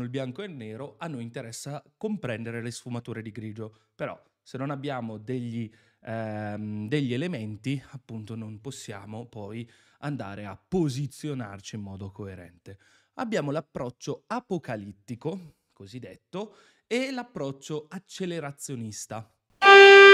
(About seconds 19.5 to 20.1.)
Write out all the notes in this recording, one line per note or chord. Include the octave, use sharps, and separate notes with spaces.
G4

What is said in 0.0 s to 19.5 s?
il bianco e il nero, a noi interessa comprendere le sfumature di grigio. Però, se non abbiamo degli, ehm, degli elementi, appunto, non possiamo poi andare a posizionarci in modo coerente. Abbiamo l'approccio apocalittico, cosiddetto, e l'approccio accelerazionista.